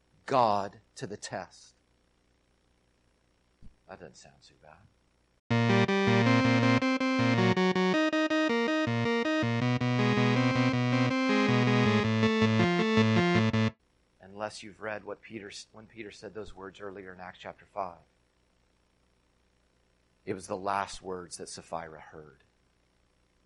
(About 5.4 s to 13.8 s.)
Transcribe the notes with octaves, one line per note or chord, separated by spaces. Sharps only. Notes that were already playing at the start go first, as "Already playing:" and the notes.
A#2
G3
G3
A#2
C4
A#2
C4
C4
C4
A#2
F#3
F#3
F#3
D#4
D#4
D#4
A#3
D#4
A#2
A#3
D#4
A#2
B2
B2
G#3
B2
C4
B2
B2
C4
C4
G#3
B2
G#3
A2
A2
A3
A2
F3
A3
A2
F3
A2
A2